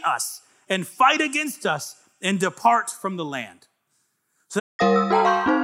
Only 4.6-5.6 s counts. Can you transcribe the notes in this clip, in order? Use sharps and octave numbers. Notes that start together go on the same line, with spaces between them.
G3 A#4 F5 D#6 A#6
E6
F#4 A4 G5 A5 A#5
F5 C6 C#6 G6
C4 D#4 C5